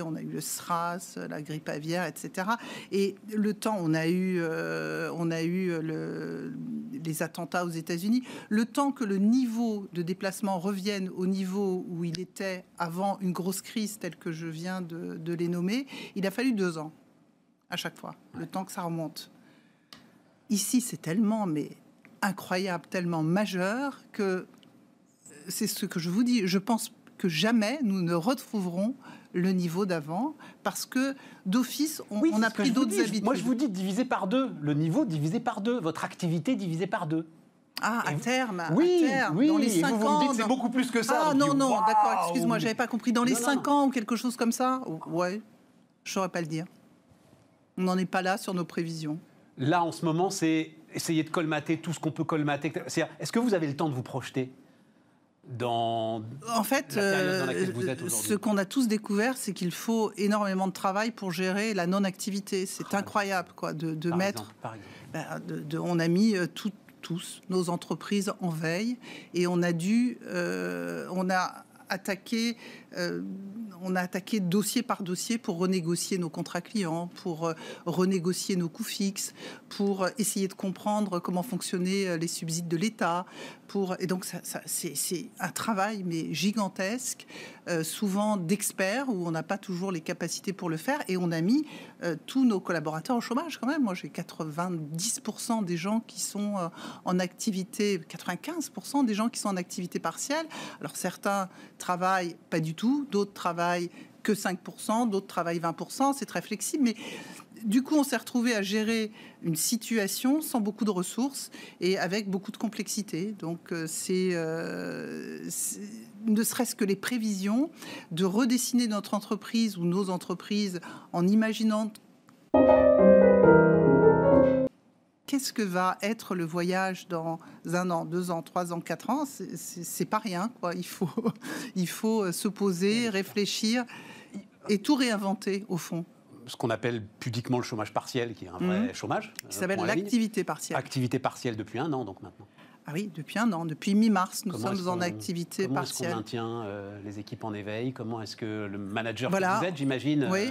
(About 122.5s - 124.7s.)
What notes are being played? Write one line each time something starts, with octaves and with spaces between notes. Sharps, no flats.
C4 D#5
D#5
D5
G3 C5
B4
E3 A#4
G#4
C3
A4
C#5
C4 C5